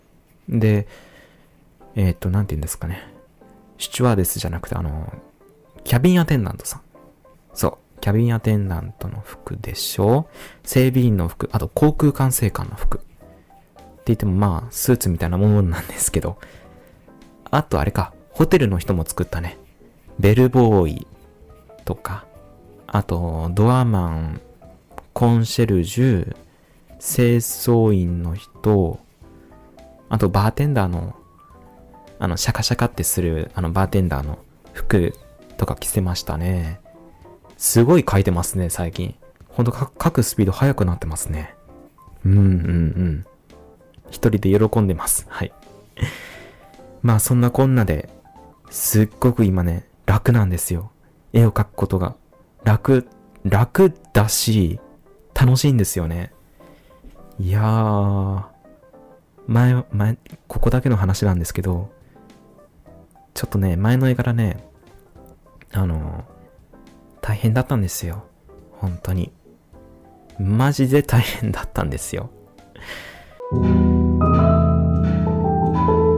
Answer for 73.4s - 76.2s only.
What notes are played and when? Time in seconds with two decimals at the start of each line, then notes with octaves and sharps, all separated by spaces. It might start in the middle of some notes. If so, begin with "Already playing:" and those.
Already playing: B4
73.51 E2 B2 G3
74.21 E2 C3 E3 A3 C4 D#5 D#6
74.39 E5 E6
74.92 G2 E3 A3
75.27 A4 A5
75.44 G4 G5
75.62 E2 D#3 A3 C4 A5
75.75 B5
75.88 A4 A5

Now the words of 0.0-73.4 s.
で、えっ、ー、と、なんて言うんですかね。シチュワーデスじゃなくて、あの、キャビンアテンダントさん。そう。キャビンアテンダントの服でしょ整備員の服、あと航空管制官の服。って言ってもまあ、スーツみたいなものなんですけど。あとあれか、ホテルの人も作ったね。ベルボーイとか、あと、ドアマン、コンシェルジュ、清掃員の人、あとバーテンダーの、あの、シャカシャカってする、あの、バーテンダーの服とか着せましたね。すごい書いてますね、最近。ほんと書くスピード速くなってますね。うんうんうん。一人で喜んでます。はい。まあそんなこんなで、すっごく今ね、楽なんですよ。絵を描くことが。楽、楽だし、楽しいんですよね。いやー、前、前、ここだけの話なんですけど、ちょっとね、前の絵柄ね、あの、大変だったんですよ。本当に。マジで大変だったんですよ。